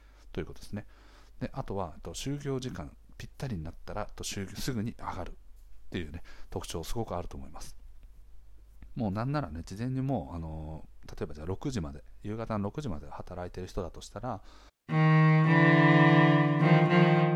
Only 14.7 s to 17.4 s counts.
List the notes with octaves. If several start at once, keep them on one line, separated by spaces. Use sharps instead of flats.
D#3
D3 E3
D#3 F3
D#3 F3